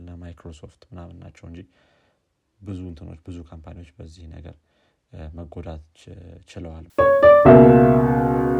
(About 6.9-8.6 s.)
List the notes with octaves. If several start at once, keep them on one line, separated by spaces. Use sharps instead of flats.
C#5
D5
C#2 B2 A#3 E5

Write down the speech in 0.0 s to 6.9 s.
እነ ማይክሮሶፍት ምናምን ናቸው እንጂ ብዙ እንትኖች ብዙ company ዎች በዚህ ነገር መጎዳት ችለዋል